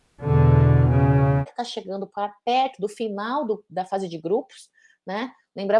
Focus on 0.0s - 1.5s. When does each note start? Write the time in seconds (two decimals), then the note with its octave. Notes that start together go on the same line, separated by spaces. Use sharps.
0.22 E2 B2 D3
0.90 C#3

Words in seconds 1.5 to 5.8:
que está chegando para perto do final do, da fase de grupos, né? Lembrar